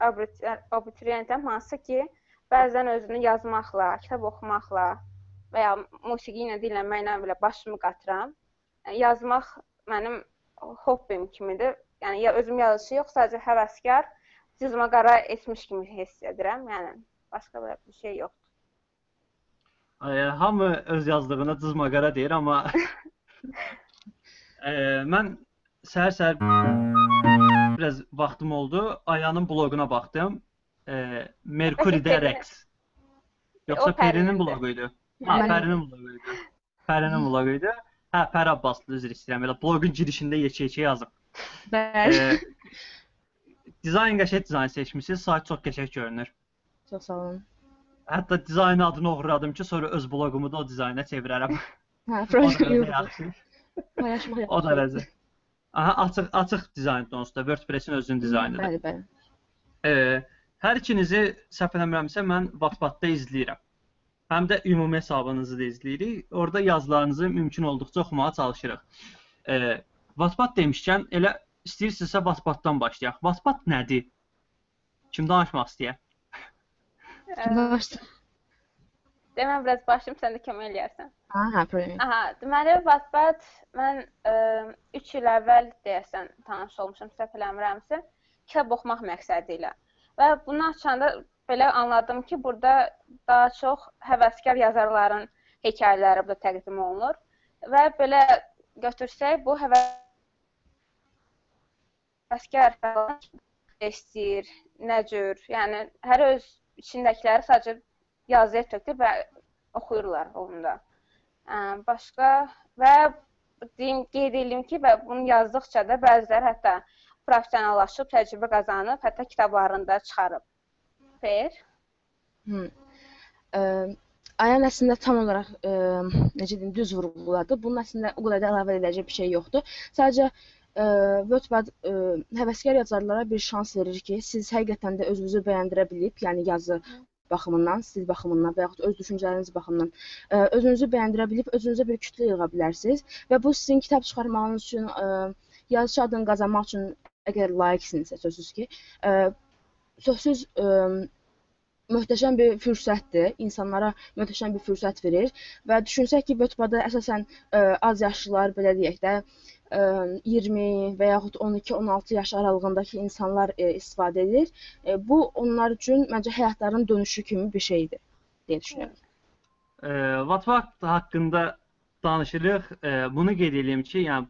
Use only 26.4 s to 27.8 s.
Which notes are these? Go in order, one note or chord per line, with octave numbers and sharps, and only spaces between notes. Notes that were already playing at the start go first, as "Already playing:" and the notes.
Already playing: G#2
D#6
A#2
D#6
C#6
A#2 A#5
D#6
A#5
G#5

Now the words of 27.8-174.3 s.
biraz vaxtım oldu. Ayanın bloquna baxdım. E, Merkuridə Pəri- Rex. Yoxsa Pərinin Pərinindir. bloqu idi? Ha. Pərinin bloqu idi. Pərinin bloqu idi. Hə, Pər Abbaslı üzr istəyirəm. Elə bloqun girişində yekə-yekə yazıb. Bəli. E, dizayn qəşəng dizayn seçmisiniz. Sayt çox qəşəng görünür. Çox sağ olun. Hətta dizayn adını oğurladım ki, sonra öz bloqumu da o dizayna çevirərəm. Hə, O proje dərəcə yoxdur. yaxşı. Paylaşmaq O dərəcə. Aha, açıq açıq dizayndır onsuz da WordPress-in özünün dizaynıdır. Bəli, bəli. E, hər ikinizi səhv eləmirəmsə mən Wattpad-da izləyirəm. Həm də ümumi hesabınızı da izləyirik. Orada yazılarınızı mümkün olduqca oxumağa çalışırıq. E, Wattpad demişkən elə istəyirsinizsə Wattpad-dan başlayaq. Wattpad nədir? Kim danışmaq istəyir? Ə, Başla. Demə biraz başım, sən də kömək eləyərsən. Ha, hə, problem. Aha, deməli Wattpad mən 3 il əvvəl deyəsən tanış olmuşam, səhv eləmirəmsə, kitab oxumaq məqsədi ilə. Və bunu açanda belə anladım ki, burada daha çox həvəskar yazarların hekayələri burada təqdim olunur və belə götürsək bu həvəskar istəyir, nə cür, yəni hər öz içindəkiləri sadəcə yazıya tökür və oxuyurlar onda. Başqa və deyim, qeyd edeyim ki, və bunu yazdıqca da bəziləri hətta professionallaşıb, təcrübə qazanıb, hətta kitablarını da çıxarıb. Xeyr. Ayan əslində tam olaraq ə, necə deyim, düz vurğuladı. Bunun əslində o qədər də əlavə edəcək bir şey yoxdur. Sadəcə ə, Wattpad ə, həvəskar yazarlara bir şans verir ki, siz həqiqətən də özünüzü bəyəndirə bilib, yəni yazı baxımından, stil baxımından və yaxud öz düşüncələriniz baxımından ə, özünüzü bəyəndirə bilib özünüzə bir kütlə yığa bilərsiniz və bu sizin kitab çıxarmağınız üçün, ə, yazıçı adını qazanmaq üçün əgər layiqsinizsə sözsüz ki, ə, sözsüz ə, möhtəşəm bir fürsətdir. İnsanlara möhtəşəm bir fürsət verir və düşünsək ki, Wattpad-da əsasən ə, az yaşlılar, belə deyək də, 20 və yaxud 12-16 yaş aralığındakı insanlar ə, istifadə edir. Ə, bu onlar üçün məncə həyatlarının dönüşü kimi bir şeydir deyə düşünürəm. E, Wattpad haqqında danışırıq. E, bunu qeyd edeyim ki, yəni